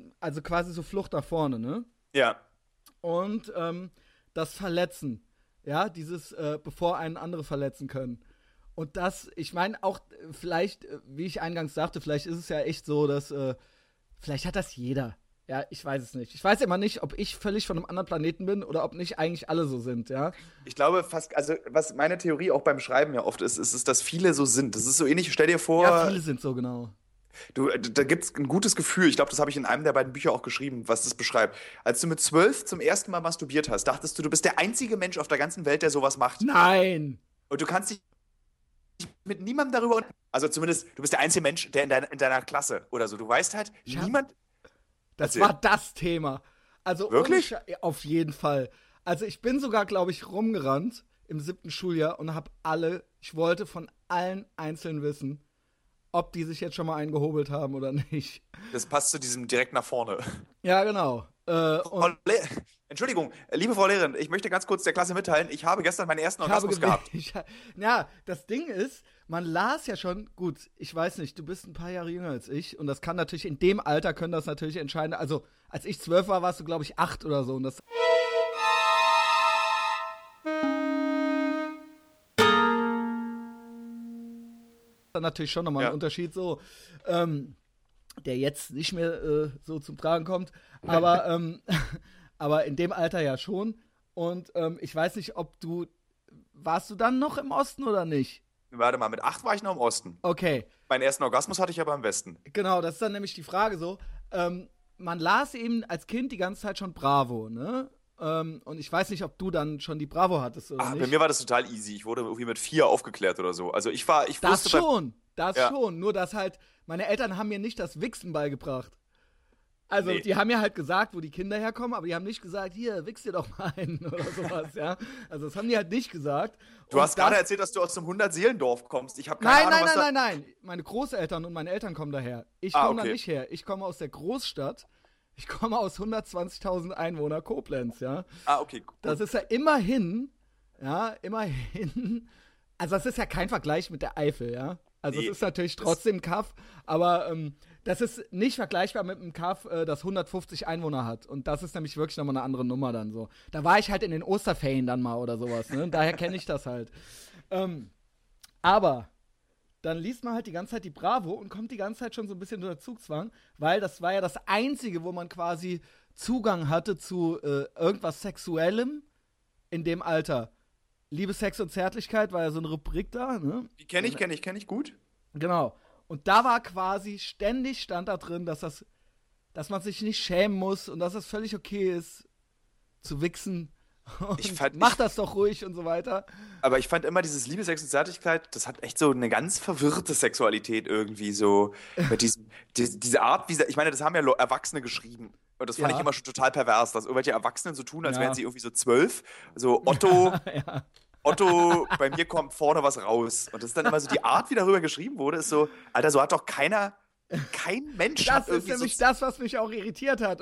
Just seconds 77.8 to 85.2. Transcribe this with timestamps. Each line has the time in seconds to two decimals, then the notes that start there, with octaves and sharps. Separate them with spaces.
77.93 A#4 B4 E5
78.57 E5 A5 A#5 C6 D#6 E6
80.46 D#4
80.63 C#4
82.38 A#3 G#4 A4 A#5 D#6